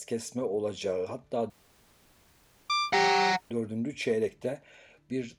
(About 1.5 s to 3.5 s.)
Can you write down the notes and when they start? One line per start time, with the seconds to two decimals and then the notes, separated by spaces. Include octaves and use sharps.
2.70 D6
2.93 G4 F#5 A#5